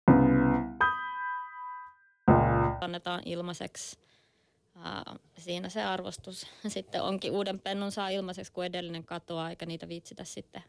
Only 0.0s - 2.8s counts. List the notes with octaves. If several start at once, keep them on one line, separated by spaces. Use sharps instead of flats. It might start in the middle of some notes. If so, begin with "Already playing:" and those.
C2 C#3 B3
B5 D#6 G6
C#2 A#2